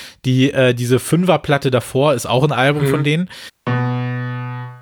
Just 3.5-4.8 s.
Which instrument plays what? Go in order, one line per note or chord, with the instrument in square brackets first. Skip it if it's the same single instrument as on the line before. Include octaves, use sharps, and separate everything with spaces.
[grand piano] B2